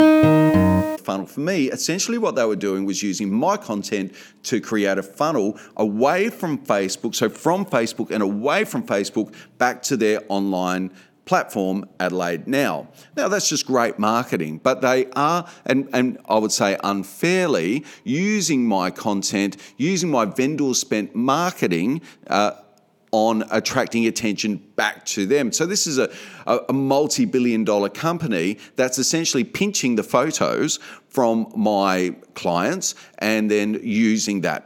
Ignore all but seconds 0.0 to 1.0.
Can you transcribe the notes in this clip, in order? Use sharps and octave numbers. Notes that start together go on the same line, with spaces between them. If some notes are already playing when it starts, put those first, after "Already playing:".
Already playing: D#4
D#3
F#2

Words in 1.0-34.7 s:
funnel for me, essentially what they were doing was using my content to create a funnel away from Facebook, so from Facebook and away from Facebook back to their online platform Adelaide Now. Now that's just great marketing, but they are, and, and I would say unfairly, using my content, using my vendor spent marketing. Uh, on attracting attention back to them. So, this is a, a, multi billion dollar company that's essentially pinching the photos from my clients and then using that.